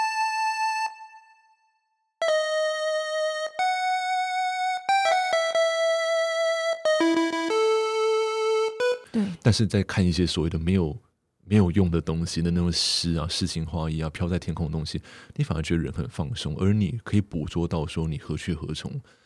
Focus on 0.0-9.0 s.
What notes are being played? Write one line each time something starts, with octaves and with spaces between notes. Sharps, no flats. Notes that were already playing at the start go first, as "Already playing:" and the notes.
Already playing: A5
E5
D#5
F#5
G5
E5
F#5
E5
E5
D#5
E4
E4
E4
A4
B4